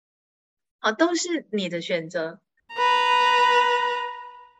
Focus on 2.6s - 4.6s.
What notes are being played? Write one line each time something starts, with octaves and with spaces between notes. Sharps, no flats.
B4 A#5